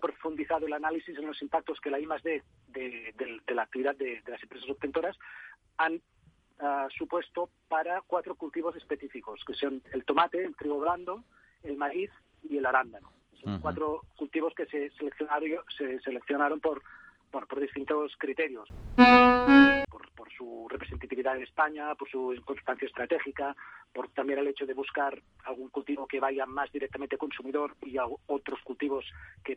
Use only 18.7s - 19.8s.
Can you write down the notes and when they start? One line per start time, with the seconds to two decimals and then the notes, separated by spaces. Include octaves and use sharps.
18.99 B3
19.48 C#4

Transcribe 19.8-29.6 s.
por, por su representatividad en España, por su importancia estratégica, por también el hecho de buscar algún cultivo que vaya más directamente consumidor y a otros cultivos que